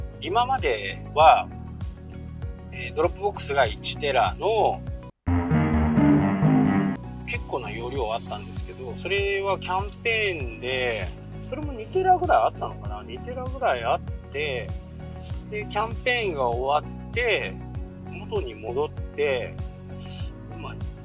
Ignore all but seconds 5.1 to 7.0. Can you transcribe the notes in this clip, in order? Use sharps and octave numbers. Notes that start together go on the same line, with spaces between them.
F2
D#3 A#3
D#2
D3 G#3 D4
G2
D#3 G#3 C4
G2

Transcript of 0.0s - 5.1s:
今までは、え Dropbox が1テラの